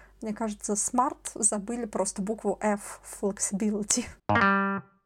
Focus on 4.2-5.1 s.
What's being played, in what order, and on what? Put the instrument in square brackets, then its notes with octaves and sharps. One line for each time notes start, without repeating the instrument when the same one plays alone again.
[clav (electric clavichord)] G#2
A#3
G3